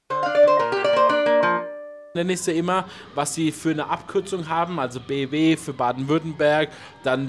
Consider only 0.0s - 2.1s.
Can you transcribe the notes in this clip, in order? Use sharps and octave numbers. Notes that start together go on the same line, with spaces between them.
D3 C5
D4 F5
D5
D3 C5
A#2 A#4
A#2 G4
D5
A#3 C5
D4 D5
A#3
F3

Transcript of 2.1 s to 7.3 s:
nenne ich es ja immer, was sie für eine Abkürzung haben. Also BW für Baden-Württemberg, dann